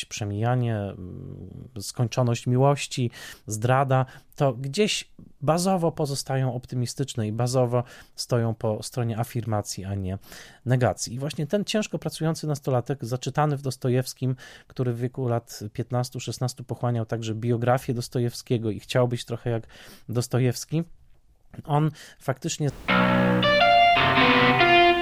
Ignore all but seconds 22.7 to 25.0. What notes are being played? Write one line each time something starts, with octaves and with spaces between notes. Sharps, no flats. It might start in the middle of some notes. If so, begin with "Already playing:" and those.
B1
D5
F5
F#2 C3
C3 B3
F4